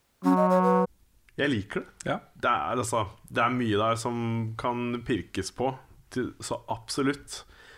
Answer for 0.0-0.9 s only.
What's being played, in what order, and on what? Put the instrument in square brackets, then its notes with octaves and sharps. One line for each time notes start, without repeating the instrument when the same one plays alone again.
[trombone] F#3 [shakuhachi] C#4
[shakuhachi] D#5
C#5
B4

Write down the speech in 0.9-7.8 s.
Jeg liker det. Ja. Det er, altså, det er mye der som kan pirkes på, til, så absolutt.